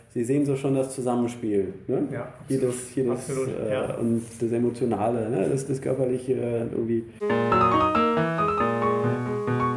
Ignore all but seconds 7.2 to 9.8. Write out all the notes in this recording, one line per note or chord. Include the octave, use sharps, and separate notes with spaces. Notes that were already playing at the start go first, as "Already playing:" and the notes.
Already playing: G#3
A#2
F#3 E6
D#6
D#4 C#6
D#6
A#3 E6
E3
G#3 D#6
E6
A#2 D#6
G#3 C#6
B2
G#3
B2
C#6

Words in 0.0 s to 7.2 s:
sie sehen so schon das Zusammenspiel. Ne? Ja, Jedes, jedes Absolut, äh, ja. und das Emotionale, ne? das, das Körperliche, äh, irgendwie